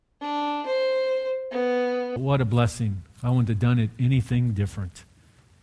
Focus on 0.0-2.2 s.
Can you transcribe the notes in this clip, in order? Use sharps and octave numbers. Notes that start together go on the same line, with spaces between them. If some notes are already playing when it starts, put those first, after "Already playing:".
D4
C5
B3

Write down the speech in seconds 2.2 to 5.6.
what a blessing. I wouldn't have done it anything different.